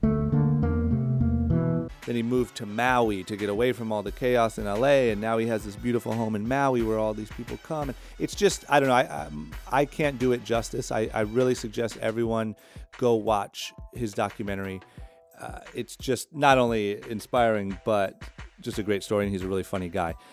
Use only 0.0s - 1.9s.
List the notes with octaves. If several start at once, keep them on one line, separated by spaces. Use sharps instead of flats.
D2 A3
D3 A#3
E2 A#3
C3 A3
E2 A#3
B2 E3